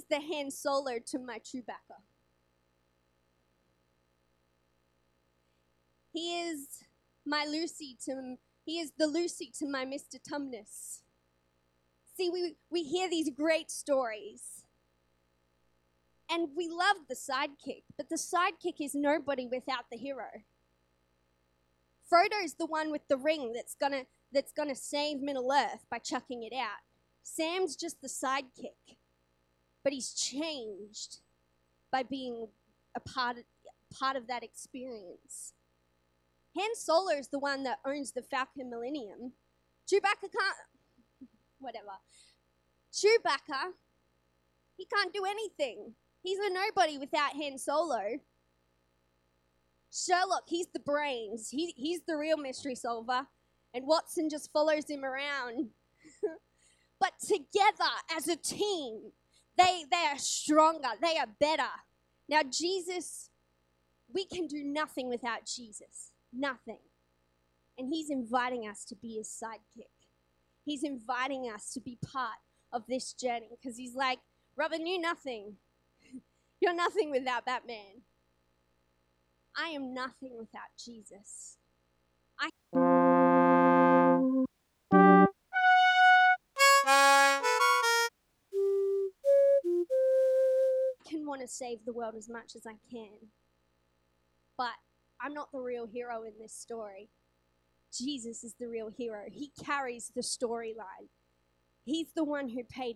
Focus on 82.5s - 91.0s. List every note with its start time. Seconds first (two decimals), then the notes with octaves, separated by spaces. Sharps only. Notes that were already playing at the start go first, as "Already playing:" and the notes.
82.75 F3 C4
84.92 F#3 D4 G4
85.54 F#5
86.59 C#5 C#6
86.87 C#4 G#5
87.43 A4 B4
87.59 B4 C#6 F6
87.82 A#4
88.53 G4
89.25 C#5
89.64 F4
89.90 C5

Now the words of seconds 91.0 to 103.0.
can want to save the world as much as I can, but I'm not the real hero in this story. Jesus is the real hero. He carries the storyline. He's the one who paid